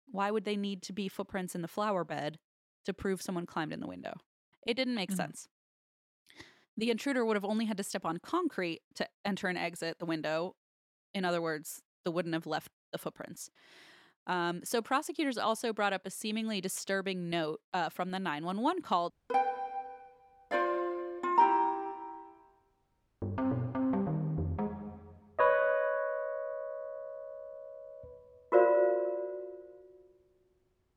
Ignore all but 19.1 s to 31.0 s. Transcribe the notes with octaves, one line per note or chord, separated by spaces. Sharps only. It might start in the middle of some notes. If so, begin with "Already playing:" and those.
B4 G5
F4 C5 D5 F5
F4
E4 G4 A#5
G2
C4
B2
C4
G3
D#3
F2
G#3
B4 C#5 D#5
F4 F#4 A#4 C5 D5 F5